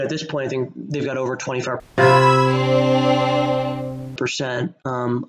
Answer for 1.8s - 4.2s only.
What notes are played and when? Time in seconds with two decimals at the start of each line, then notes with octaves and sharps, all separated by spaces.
1.98 C3 F4 F5 B5 E6 G#6
2.49 C4 D4